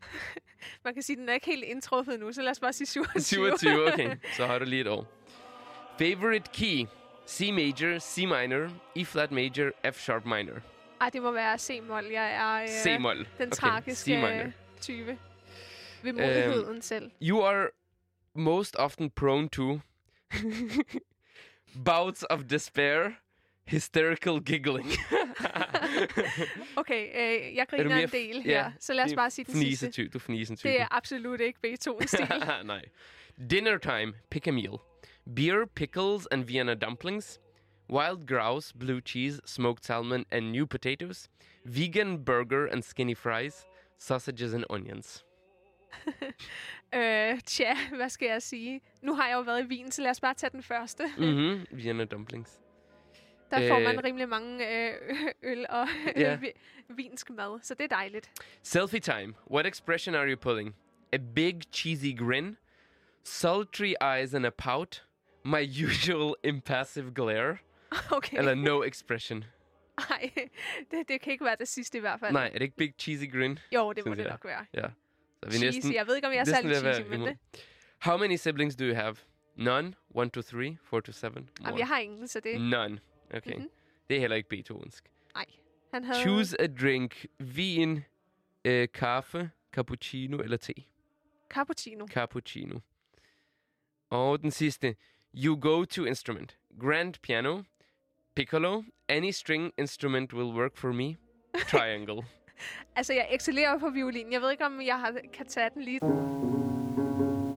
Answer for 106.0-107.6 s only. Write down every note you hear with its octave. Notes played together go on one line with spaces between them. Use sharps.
D#3
C#3
B2
C#3
C#3
C#3